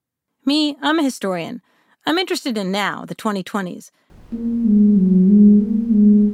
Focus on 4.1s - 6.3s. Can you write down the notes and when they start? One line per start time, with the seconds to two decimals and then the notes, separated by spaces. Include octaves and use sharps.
4.33 A#3
4.65 G#3
4.96 F#3
5.28 G#3
5.60 A#3
5.92 G#3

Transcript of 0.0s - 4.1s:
Me, I'm a historian. I'm interested in now, the 2020s,